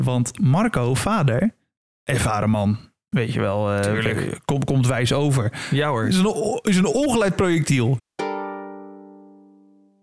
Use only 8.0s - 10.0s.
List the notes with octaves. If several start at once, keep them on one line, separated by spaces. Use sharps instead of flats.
G3 D4 A4 A#4